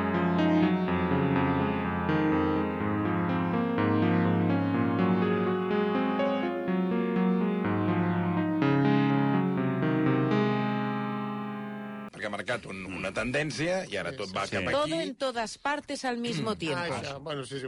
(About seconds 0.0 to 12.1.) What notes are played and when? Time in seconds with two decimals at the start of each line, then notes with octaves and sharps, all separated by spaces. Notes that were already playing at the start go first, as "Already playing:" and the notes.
Already playing: F#2 G#3 G#4
0.14 F3
0.38 D#4
0.62 F#3
0.88 F2
1.11 C#3
1.36 F2
1.60 G#3
1.84 F2
2.09 D#3
2.32 F2
2.56 G#3
2.80 G#2
3.05 F3
3.29 C4
3.53 A#3
3.78 G#2
4.02 F3
4.25 G#2
4.50 C#4
4.74 A#2
4.99 F#3
5.22 G#4
5.47 F#4
5.71 G#3
5.95 C4
6.19 C#5
6.43 F4
6.68 F#3
6.91 A#3
7.16 F#3
7.41 G#3
7.64 G#2
7.88 F3
8.13 D#4
8.37 D#4
8.62 C#3
8.85 G#3
9.10 C#3
9.34 F#3
9.57 C3
9.82 D#3
10.06 C3
10.31 G#3